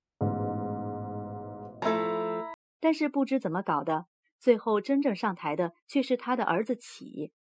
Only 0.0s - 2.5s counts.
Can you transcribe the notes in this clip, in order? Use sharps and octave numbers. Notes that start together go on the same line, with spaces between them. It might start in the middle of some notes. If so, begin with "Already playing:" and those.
A1 G#2 B2
F3 A3 E4 A4 A#5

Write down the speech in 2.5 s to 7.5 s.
但是不知怎么搞的，最后真正上台的却是他的儿子启。